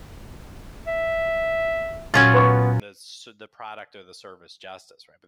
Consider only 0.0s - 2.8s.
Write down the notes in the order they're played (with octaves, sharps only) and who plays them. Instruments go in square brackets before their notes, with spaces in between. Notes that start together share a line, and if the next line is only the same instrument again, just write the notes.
[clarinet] E5
[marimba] A#2 G#6 [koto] F#3 C#4 F4 [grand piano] A6
[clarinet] B3 [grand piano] B4 C#6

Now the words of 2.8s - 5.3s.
the, the product or the service justice, right? But